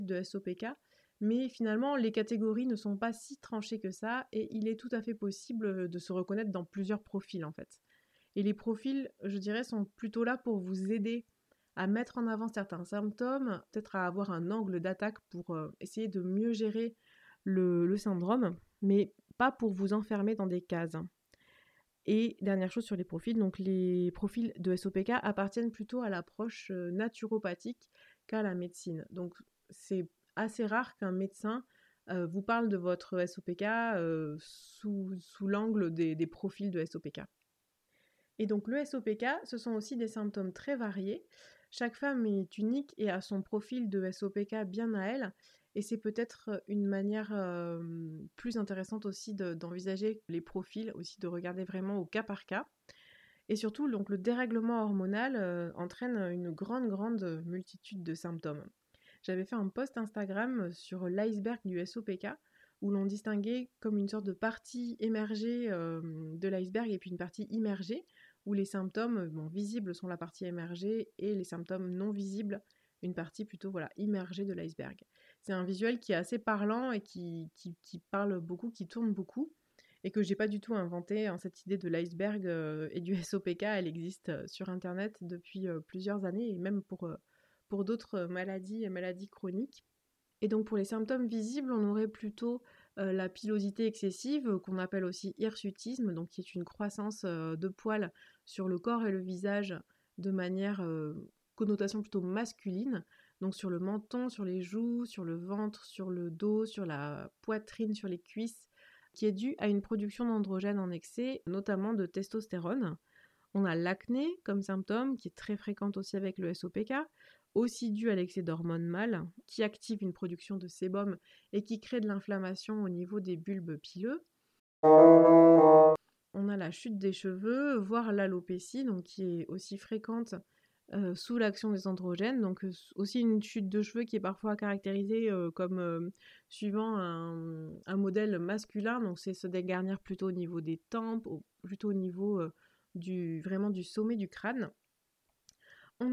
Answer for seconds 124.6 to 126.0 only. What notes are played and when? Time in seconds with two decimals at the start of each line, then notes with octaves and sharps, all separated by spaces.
124.84 D#3
124.98 E3
125.24 E3
125.57 D#3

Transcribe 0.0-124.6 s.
de SOPK. Mais finalement, les catégories ne sont pas si tranchées que ça et il est tout à fait possible de se reconnaître dans plusieurs profils en fait. Et les profils, je dirais, sont plutôt là pour vous aider à mettre en avant certains symptômes, peut-être à avoir un angle d'attaque pour euh, essayer de mieux gérer le, syndrome, mais pas pour vous enfermer dans des cases. Et dernière chose sur les profils, donc les profils de SOPK appartiennent plutôt à l'approche euh, naturopathique qu'à la médecine. Donc c'est assez rare qu'un médecin euh, vous parle de votre SOPK sous, l'angle des profils de SOPK. Et donc le SOPK, ce sont aussi des symptômes très variés. Chaque femme est unique et a son profil de SOPK bien à elle. Et c'est peut-être une manière euh, plus intéressante aussi d'envisager les profils, aussi de regarder vraiment au cas par cas. Et surtout, donc, le dérèglement hormonal euh, entraîne une grande, grande multitude de symptômes. J'avais fait un post Instagram sur l'iceberg du SOPK où l'on distinguait comme une sorte de partie émergée euh, de l'iceberg et puis une partie immergée où les symptômes visibles sont la partie émergée et les symptômes non visibles une partie plutôt voilà immergée de l'iceberg. C'est un visuel qui est assez parlant et qui, parle beaucoup, qui tourne beaucoup et que j'ai pas du tout inventé. Hein, cette idée de l'iceberg euh, et du SOPK, elle existe euh, sur internet depuis euh, plusieurs années et même pour, pour d'autres maladies et maladies chroniques. Et donc pour les symptômes visibles, on aurait plutôt euh, la pilosité excessive, euh, qu'on appelle aussi hirsutisme, donc qui est une croissance euh, de poils sur le corps et le visage de manière connotation plutôt masculine, donc sur le menton, sur les joues, sur le ventre, sur le dos, sur la poitrine, sur les cuisses, qui est due à une production d'androgènes en excès, notamment de testostérone. On a l'acné comme symptôme, qui est très fréquente aussi avec le SOPK aussi dû à l'excès d'hormones mâles, qui active une production de sébum et qui crée de l'inflammation au niveau des bulbes pileux.